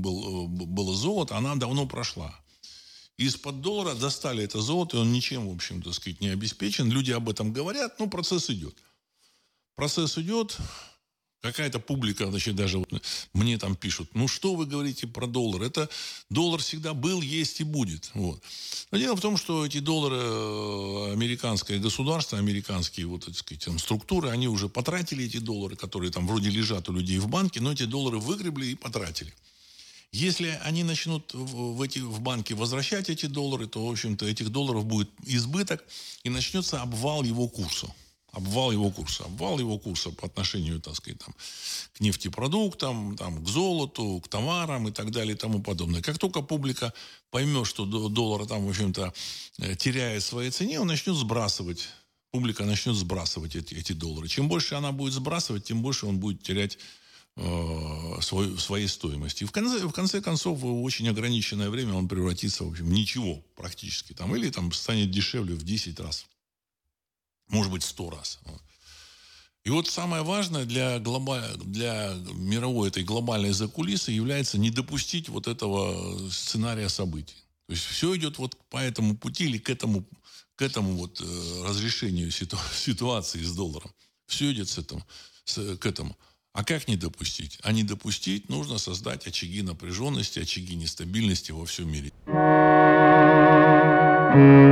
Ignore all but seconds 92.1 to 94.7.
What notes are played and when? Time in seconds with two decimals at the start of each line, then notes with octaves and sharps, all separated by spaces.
92.31 D#3 F#4 C#5 F#5
94.31 C#3 C#4 B4 D#5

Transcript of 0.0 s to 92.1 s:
был, было золото, она давно прошла. Из-под доллара достали это золото, и он ничем, в общем, так сказать, не обеспечен. Люди об этом говорят, но процесс идет. Процесс идет, Какая-то публика, значит, даже вот мне там пишут, ну что вы говорите про доллар? Это доллар всегда был, есть и будет. Вот. Но дело в том, что эти доллары, э, американское государство, американские вот, так сказать, там, структуры, они уже потратили эти доллары, которые там вроде лежат у людей в банке, но эти доллары выгребли и потратили. Если они начнут в, эти, в банке возвращать эти доллары, то, в общем-то, этих долларов будет избыток, и начнется обвал его курса. Обвал его курса. Обвал его курса по отношению, так сказать, там, к нефтепродуктам, там, к золоту, к товарам и так далее и тому подобное. Как только публика поймет, что доллар там, в общем-то, э, теряет своей цене, он начнет сбрасывать публика начнет сбрасывать эти, эти доллары. Чем больше она будет сбрасывать, тем больше он будет терять э, свой, своей стоимости. В конце, в конце концов, в очень ограниченное время он превратится, в общем, в ничего практически. Там, или там станет дешевле в 10 раз. Может быть, 100 раз. И вот самое важное для, глоба... для мировой этой глобальной закулисы является не допустить вот этого сценария событий. То есть все идет вот по этому пути или к этому, к этому вот э, разрешению ситу... ситуации с долларом. Все идет с этому, с, к этому. А как не допустить? А не допустить нужно создать очаги напряженности, очаги нестабильности во всем мире.